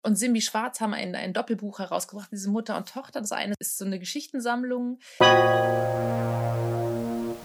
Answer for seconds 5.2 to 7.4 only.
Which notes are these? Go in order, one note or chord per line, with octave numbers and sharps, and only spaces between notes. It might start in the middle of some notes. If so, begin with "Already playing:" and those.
A#2 F#4 C5 D#5 G5 B5 D#6 G#6